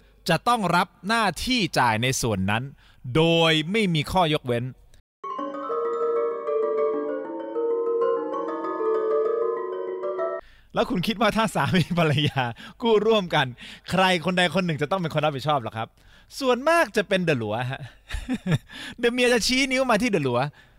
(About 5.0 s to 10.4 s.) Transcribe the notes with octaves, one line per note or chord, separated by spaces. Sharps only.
G4 C#6
C6
D4 C#5 C#6
C#5 D#6
E6
A#4 D#5 D#6
F4 D#6
E6
A#4 D#5 D#6
G4 D5 D6
G4
A4 D5 D6
F4 D5 D6
G4 D5 D6
D4
C5
E4
C#5
A#4
F#4
A#4
B4 C5 C6
D#4
E4 C#5 C#6
E4 D#5 D#6
F#4 D#5 D#6
A4
D6
C#5 D#5 D#6
G#4 D5 D6
A#4 D#5 D#6
F#4
F4
C#5
F#4
B4 D5 D6
F4 E5 E6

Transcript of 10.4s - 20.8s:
แล้วคุณคิดว่าถ้าสามีภรรยากู้ร่วมกันใครคนใดคนหนึ่งจะต้องเป็นคนรับผิดชอบหรอครับส่วนมากจะเป็นเดอะหลัวฮะเดเมียจะชี้นิ้วมาที่เดอะหลัว